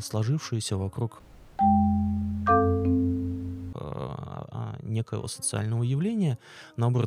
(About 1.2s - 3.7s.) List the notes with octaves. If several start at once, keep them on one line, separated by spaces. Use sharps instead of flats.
F2 G#3 G5
F#2 C4 A4 F5 D6 G6
C4